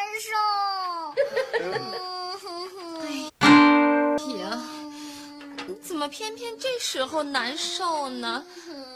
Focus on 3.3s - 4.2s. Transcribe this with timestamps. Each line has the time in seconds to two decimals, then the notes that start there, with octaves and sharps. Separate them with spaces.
3.41 B3 D4 A#4 C5